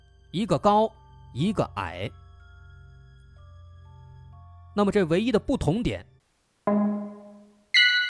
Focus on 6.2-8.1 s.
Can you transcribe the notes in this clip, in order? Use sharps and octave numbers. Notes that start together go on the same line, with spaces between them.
G#3
F#6 B6 C7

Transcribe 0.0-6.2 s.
一个高，一个矮。那么，这唯一的不同点